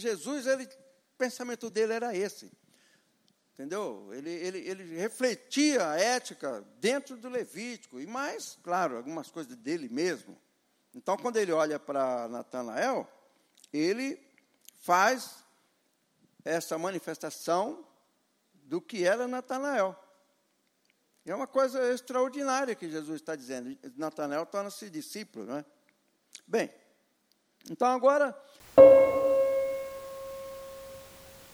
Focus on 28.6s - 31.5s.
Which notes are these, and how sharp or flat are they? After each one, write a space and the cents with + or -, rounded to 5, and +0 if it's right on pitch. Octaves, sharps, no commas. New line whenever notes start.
C#5 -45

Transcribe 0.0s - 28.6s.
Jesus, ele, o pensamento dele era esse. Entendeu? Ele, ele, ele refletia a ética dentro do Levítico, e mais, claro, algumas coisas dele mesmo. Então, quando ele olha para Natanael, ele faz essa manifestação do que era Natanael. É uma coisa extraordinária que Jesus está dizendo. Natanael torna-se discípulo, não é? Bem, então agora